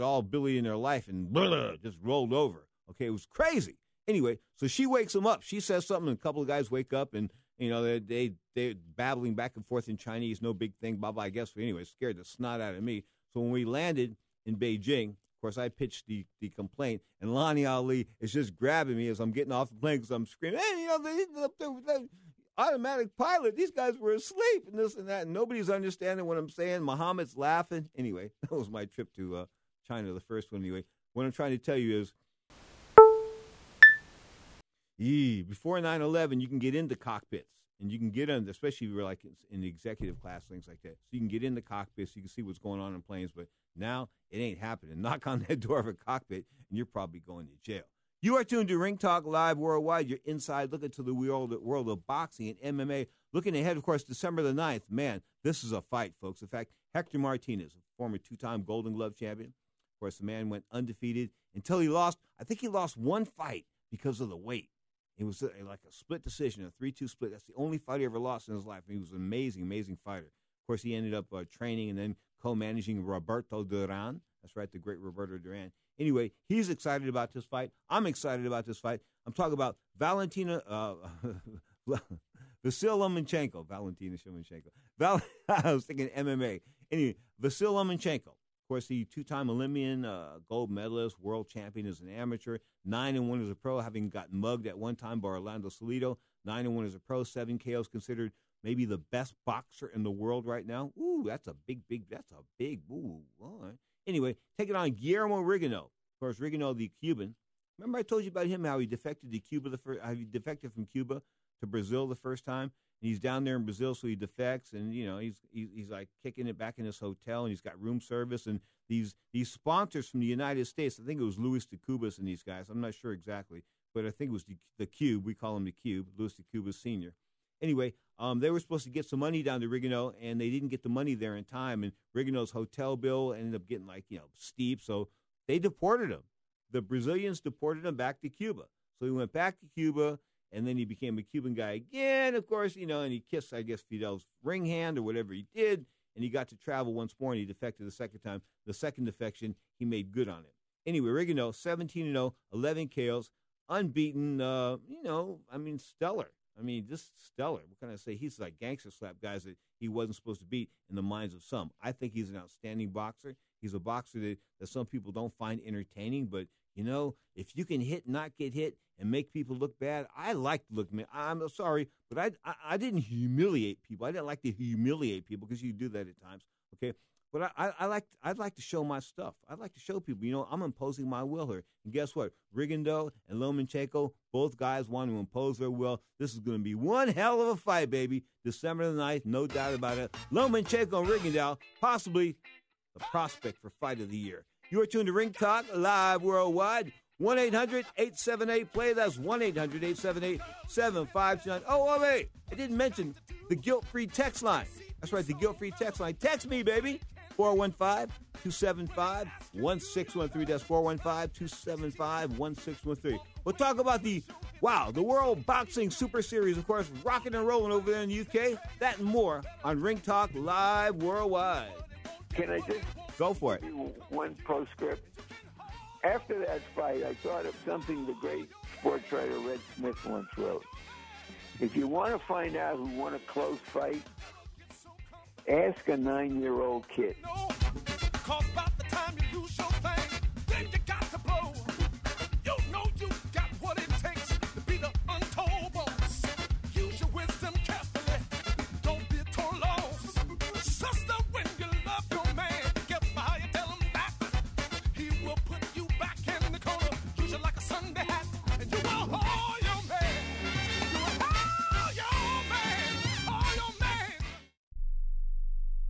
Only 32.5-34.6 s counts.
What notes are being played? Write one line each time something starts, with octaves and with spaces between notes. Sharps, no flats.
A4
A6